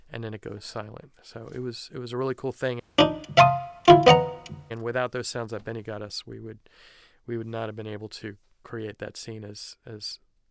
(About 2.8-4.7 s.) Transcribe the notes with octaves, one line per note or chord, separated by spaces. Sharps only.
D4 D#4
E5 F5 A5 C6 D#6
E4 F4
B3 D#5 F#5 A#5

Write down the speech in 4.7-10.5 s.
And without those sounds that benny got us we would we would not have been able to create that scene as as